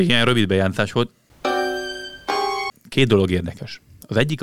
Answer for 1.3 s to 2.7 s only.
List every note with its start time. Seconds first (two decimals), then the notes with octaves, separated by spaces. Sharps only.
1.45 C4 F#4 D5 G6
2.28 G4 G#4 C6 C#6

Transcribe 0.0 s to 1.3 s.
egy ilyen rövid bejelentás volt.